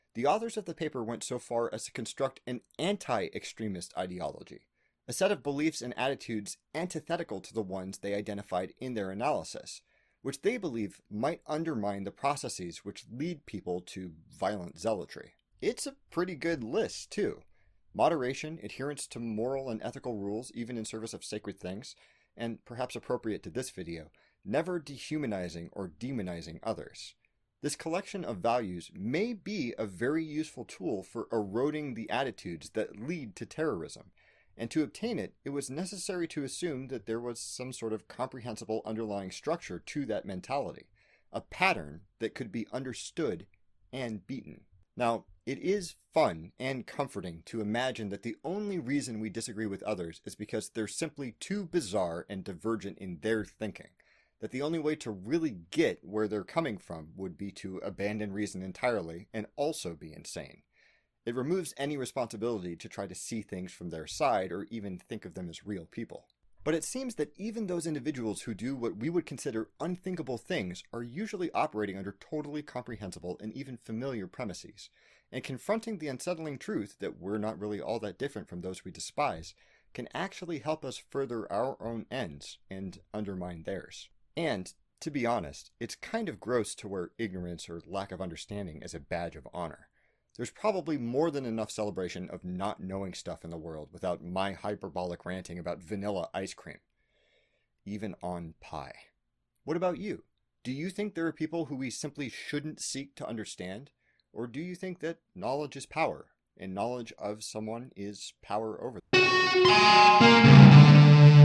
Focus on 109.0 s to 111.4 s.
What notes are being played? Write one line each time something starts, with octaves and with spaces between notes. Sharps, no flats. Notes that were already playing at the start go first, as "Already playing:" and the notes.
F#4
G#5 C6
A#3
C#3 G3
D3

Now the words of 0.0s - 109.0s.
the authors of the paper went so far as to construct an anti extremist ideology, a set of beliefs and attitudes antithetical to the ones they identified in their analysis, which they believe might undermine the processes which lead people to violent zealotry. It's a pretty good list, too. Moderation, adherence to moral and ethical rules, even in service of sacred things, and perhaps appropriate to this video, never dehumanizing or demonizing others. This collection of values may be a very useful tool for eroding the attitudes that lead to terrorism, and to obtain it, it was necessary to assume that there was some sort of comprehensible underlying structure to that mentality, a pattern that could be understood and beaten. Now, it is fun and comforting to imagine that the only reason we disagree with others is because they're simply too bizarre and divergent in their thinking. That the only way to really get where they're coming from would be to abandon reason entirely and also be insane. It removes any responsibility to try to see things from their side or even think of them as real people. But it seems that even those individuals who do what we would consider unthinkable things are usually operating under totally comprehensible and even familiar premises, and confronting the unsettling truth that we're not really all that different from those we despise can actually help us further our own ends and undermine theirs. And, to be honest, it's kind of gross to wear ignorance or lack of understanding as a badge of honor. There's probably more than enough celebration of not knowing stuff in the world without my hyperbolic ranting about vanilla ice cream. Even on pie. What about you? Do you think there are people who we simply shouldn't seek to understand? Or do you think that knowledge is power, and knowledge of someone is power over